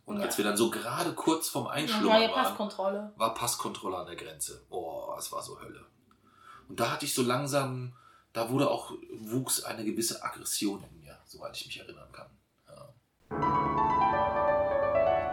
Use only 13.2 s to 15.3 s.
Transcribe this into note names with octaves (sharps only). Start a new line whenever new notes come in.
D2 C#3 E3 A3
B5
C#6
B5
A5
B5
G5
D5
D5
D5
D5
C#5
D5
E5
F#5